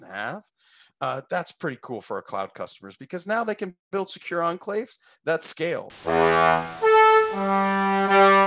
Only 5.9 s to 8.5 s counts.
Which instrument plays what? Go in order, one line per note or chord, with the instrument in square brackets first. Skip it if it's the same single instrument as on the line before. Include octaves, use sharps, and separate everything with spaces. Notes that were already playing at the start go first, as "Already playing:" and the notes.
[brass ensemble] E2
A4
G3
G3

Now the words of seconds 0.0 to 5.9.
have. Uh, that's pretty cool for our cloud customers because now they can build secure enclaves that scale.